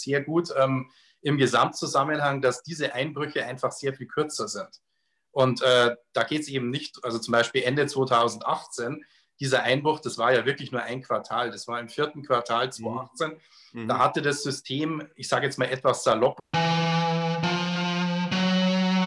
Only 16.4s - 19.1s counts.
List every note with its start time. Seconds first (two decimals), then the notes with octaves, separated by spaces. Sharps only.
16.54 E3
17.43 F3
18.32 F#3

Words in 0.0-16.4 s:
sehr gut ähm, im Gesamtzusammenhang, dass diese Einbrüche einfach sehr viel kürzer sind. Und äh, da geht es eben nicht, also zum Beispiel Ende 2018, dieser Einbruch, das war ja wirklich nur ein Quartal, das war im vierten Quartal 2018. Mhm. Da hatte das System, ich sage jetzt mal etwas salopp